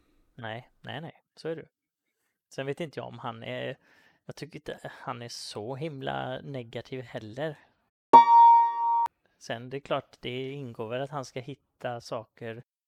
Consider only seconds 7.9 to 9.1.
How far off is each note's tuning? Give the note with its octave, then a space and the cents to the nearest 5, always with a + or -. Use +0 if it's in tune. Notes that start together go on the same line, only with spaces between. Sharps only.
A#5 +0 D6 -45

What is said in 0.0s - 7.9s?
Nej, nej, nej, så är det. Sen vet inte jag om han är, jag tycker inte han är så himla negativ heller.